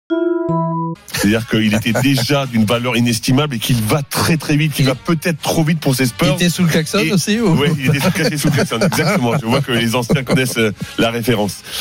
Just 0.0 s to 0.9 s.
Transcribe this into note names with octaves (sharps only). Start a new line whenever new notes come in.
E4 F4
E3 B5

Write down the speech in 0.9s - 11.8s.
C'est-à-dire qu'il était déjà d'une valeur inestimable et qu'il va très très vite, qu'il va peut-être trop vite pour ses Il Spurs. était sous le klaxon Et- aussi ou? Oui, il était caché sous le klaxon, exactement. Je vois que les anciens connaissent euh, la référence.